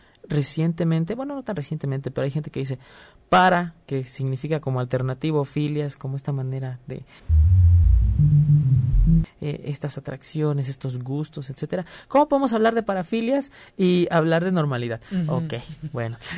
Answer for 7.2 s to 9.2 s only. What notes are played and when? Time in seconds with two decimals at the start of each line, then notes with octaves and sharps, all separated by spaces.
7.29 D#2
7.44 F#2
7.63 F2
7.83 A#1
8.02 G#2
8.19 D3
8.32 D3
8.48 D3
8.63 C3
8.76 G#2
8.92 E1
9.07 E3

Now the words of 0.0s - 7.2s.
recientemente, bueno, no tan recientemente, pero hay gente que dice para, que significa como alternativo, filias, como esta manera de